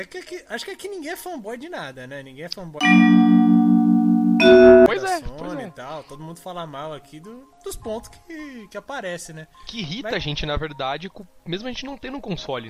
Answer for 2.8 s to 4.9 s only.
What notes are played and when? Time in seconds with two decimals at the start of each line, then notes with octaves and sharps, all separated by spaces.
2.81 F#3 A#3 D4 F#5
4.40 B3 F#4 E5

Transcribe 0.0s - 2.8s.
que, que, acho que aqui ninguém é fanboy de nada, né? Ninguém é fanboy